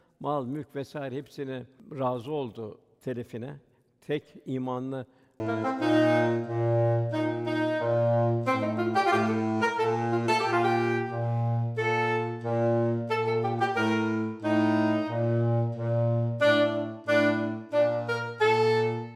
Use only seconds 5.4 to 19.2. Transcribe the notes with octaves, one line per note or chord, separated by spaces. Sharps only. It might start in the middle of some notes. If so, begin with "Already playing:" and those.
Already playing: A2
A#3
C4
A#2 D#4
A#2
A#2 D#4
D#4
A#2
A2 C4
D#4
F4
G4
F4
A2 G4
A4
A#4
A#2 A4
F4
A4
A#2 G4
F4
G4
A#2
A#2 A4
A#2
A#2 A4
A4
G4
G4
A2 A#4
A2 D#4
A#2
A#2
A2 D4
A2 D4
A#2 D4
A#4
A#2 A4